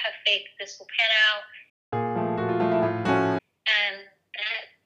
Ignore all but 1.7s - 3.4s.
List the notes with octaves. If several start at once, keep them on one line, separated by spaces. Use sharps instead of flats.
A#2 G#4
F3 A3
A#2 F#4
F4
F3 A3 F4
E4
A2 F4
F3 A3 C#4 F#4